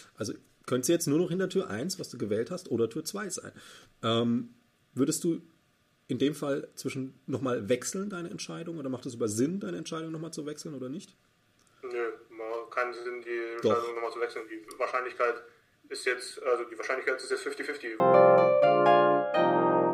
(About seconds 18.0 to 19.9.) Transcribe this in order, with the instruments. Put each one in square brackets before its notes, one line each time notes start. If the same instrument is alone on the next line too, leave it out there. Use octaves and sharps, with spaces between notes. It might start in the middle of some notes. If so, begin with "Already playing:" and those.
Already playing: [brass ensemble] C2 C3 F3 C4 F4 [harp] C5
[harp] D5
D5
[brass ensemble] D3 G#3 D4 F4 [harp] D5 F5
[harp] F5 G#5
[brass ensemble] C2 A#2 F3 A#3 D#4 [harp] D#5 G5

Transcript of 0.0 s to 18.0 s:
Also könnte jetzt nur noch hinter Tür 1, was du gewählt hast, oder Tür 2 sein. Ähm, würdest du in dem Fall zwischen nochmal wechseln deine Entscheidung oder macht es über Sinn, deine Entscheidung nochmal zu wechseln oder nicht? Nö, keinen Sinn, die Entscheidung nochmal zu wechseln. Die Wahrscheinlichkeit ist jetzt, also die Wahrscheinlichkeit ist jetzt 50-50.